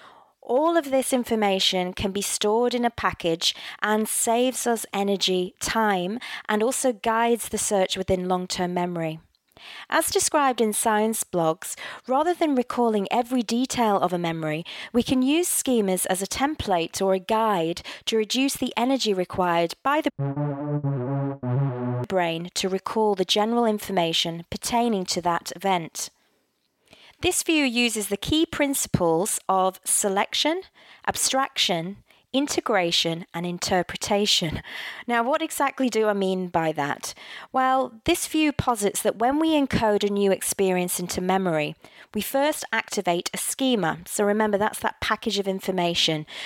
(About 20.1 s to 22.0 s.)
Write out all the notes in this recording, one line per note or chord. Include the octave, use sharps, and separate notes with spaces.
C#3
D3
C#3
D3
C#3
B2
C#3
B2
C#3
B2